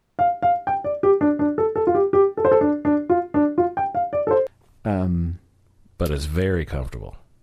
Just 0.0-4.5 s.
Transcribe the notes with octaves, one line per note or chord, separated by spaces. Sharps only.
F5
F5
G5
D5
G4
D4
D4
A4
A4
F4
G4
G4
A4
C5
A4
D4
D4
F4
D4
F4
G5
F5
D5
A4
C5